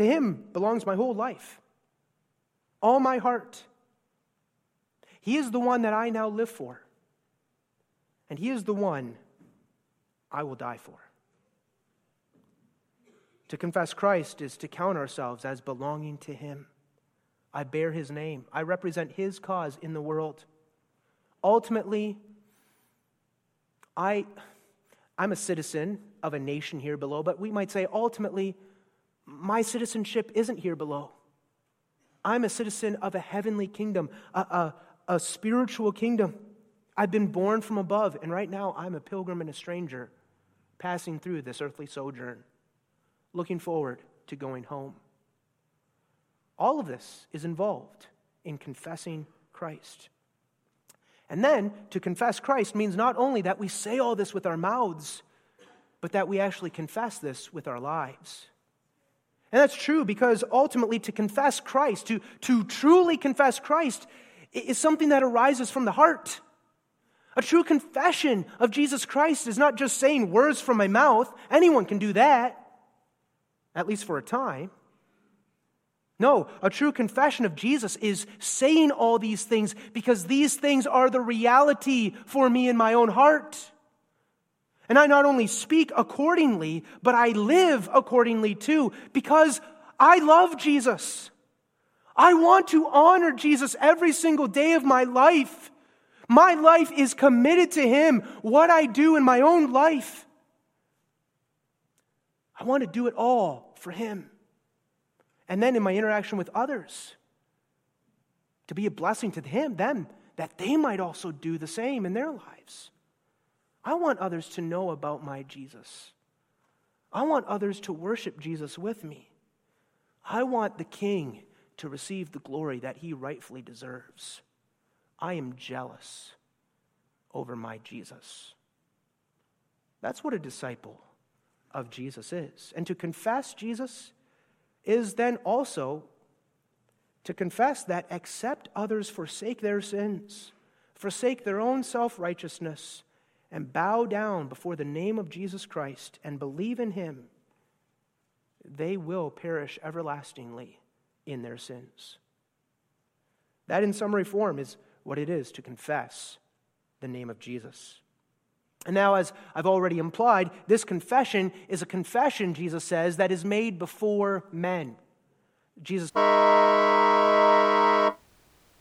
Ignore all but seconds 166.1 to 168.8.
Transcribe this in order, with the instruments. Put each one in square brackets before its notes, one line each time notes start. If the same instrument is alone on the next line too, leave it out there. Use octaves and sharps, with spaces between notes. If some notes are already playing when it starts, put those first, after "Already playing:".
[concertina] G#3 D#4 A#4 E5 B5 C#6